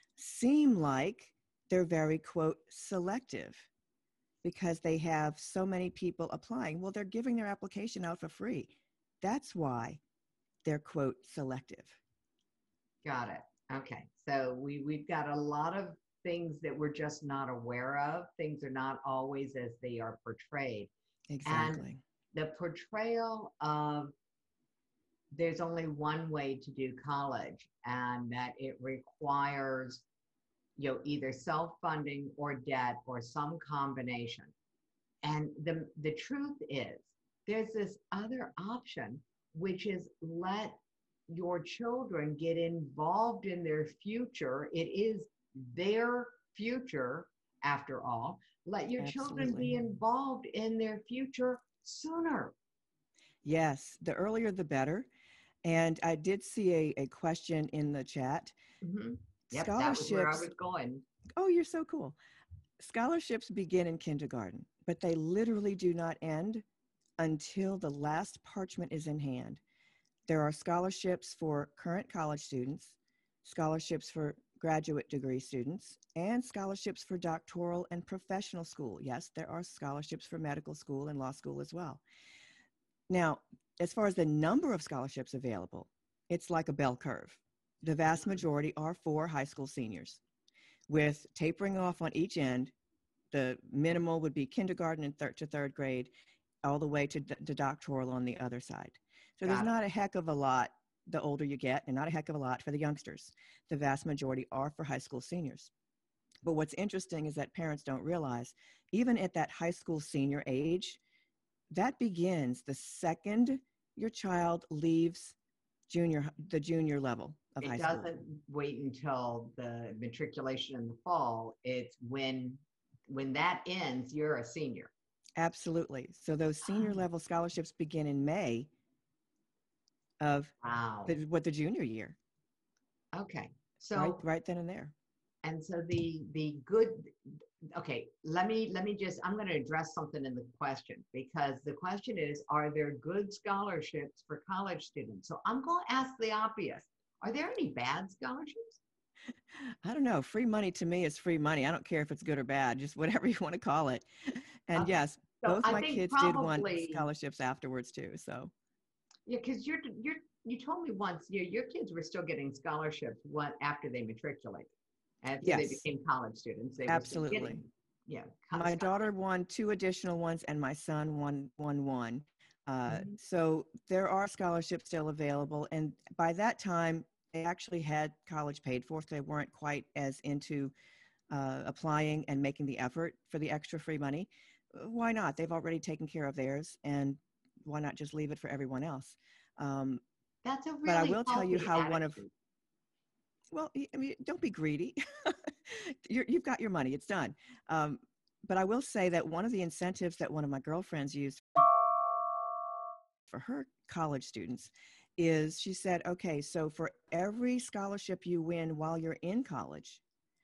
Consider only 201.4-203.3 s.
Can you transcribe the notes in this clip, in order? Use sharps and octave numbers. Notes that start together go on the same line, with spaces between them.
E5 F5 C#6 D6 E6